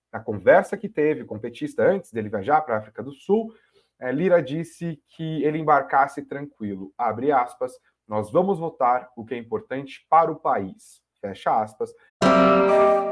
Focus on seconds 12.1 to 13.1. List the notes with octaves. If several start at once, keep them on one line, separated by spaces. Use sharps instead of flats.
F#3 G3 A#3 C4 E5
G4 D#5 D6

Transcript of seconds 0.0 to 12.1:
na conversa que teve com o petista antes dele viajar para a África do Sul, é, Lira disse que ele embarcasse tranquilo. Abre aspas, nós vamos votar o que é importante para o país. Fecha aspas,